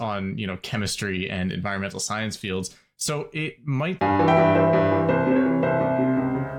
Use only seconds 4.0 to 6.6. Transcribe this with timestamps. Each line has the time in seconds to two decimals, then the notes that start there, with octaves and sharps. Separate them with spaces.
4.01 G2 F5 G#5
4.19 E3
4.28 E5 G5
4.37 G2
4.55 E3 C5 E5
4.73 G2
4.91 E3
5.09 C2 C5
5.26 C3 C5
5.36 C#5
5.45 E3
5.63 C2 C5 E5
5.80 C2
5.98 C3
6.17 C#2
6.35 C#3